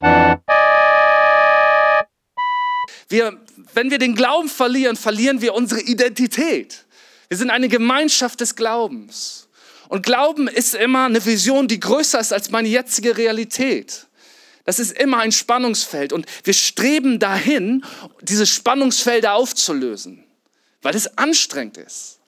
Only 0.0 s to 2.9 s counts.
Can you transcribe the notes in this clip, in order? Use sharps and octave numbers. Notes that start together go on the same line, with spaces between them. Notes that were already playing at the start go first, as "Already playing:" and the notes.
F2 E3 D4 F#5 A5
D5 D#5 G#5
B5